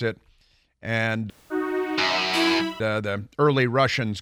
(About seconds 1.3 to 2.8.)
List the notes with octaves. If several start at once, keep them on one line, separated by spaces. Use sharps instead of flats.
D#4 F#4
F#2 E5 B5
E4